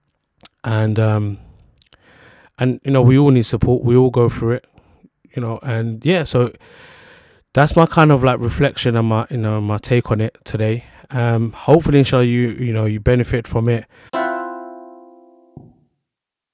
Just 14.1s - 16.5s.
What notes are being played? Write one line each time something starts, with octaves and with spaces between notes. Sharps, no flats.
C4 E4 F4 C5 E5 F#5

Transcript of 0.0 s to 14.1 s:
And um and you know we all need support we all go through it you know and yeah so that's my kind of like reflection and my you know my take on it today. Um hopefully inshallah you you know you benefit from it.